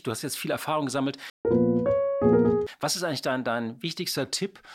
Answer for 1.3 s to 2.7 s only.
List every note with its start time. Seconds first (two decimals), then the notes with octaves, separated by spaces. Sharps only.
1.45 A#4
1.50 A#2 F3 B3 B4
1.86 C#5
2.22 A#2 F3 B3 G#4
2.33 A#4
2.45 G#4